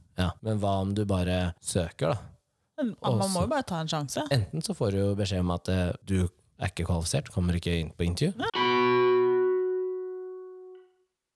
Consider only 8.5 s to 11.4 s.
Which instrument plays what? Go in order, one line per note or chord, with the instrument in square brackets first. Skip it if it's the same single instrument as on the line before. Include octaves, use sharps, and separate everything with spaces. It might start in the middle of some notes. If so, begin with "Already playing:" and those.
[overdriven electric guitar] F#4 B5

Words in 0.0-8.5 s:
Ja, Men hva om du bare søker, da? Men man Også- må jo bare ta en sjanse. Enten så får du jo beskjed om at eh, du er ikke kvalifisert, kommer ikke inn på intervju.